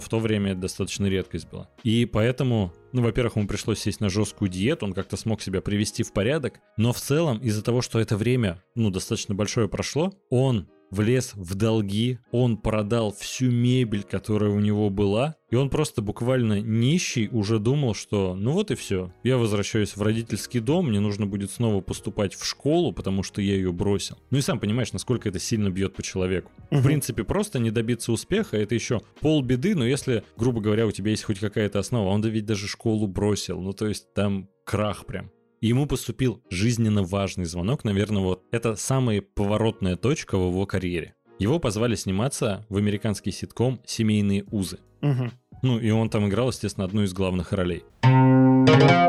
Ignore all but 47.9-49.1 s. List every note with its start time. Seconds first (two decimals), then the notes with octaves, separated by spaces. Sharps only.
48.03 C3
48.67 D#3
48.73 C#3
48.80 D#3
48.88 F3